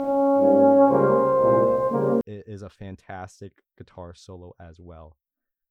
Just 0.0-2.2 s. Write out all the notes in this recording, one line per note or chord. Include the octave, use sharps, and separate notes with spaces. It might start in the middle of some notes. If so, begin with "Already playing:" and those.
Already playing: C#4
G#2 G3 A#3
C#2 C#3 G3 A#3 C5
C2 A#2 G#3
C#3 G3 A#3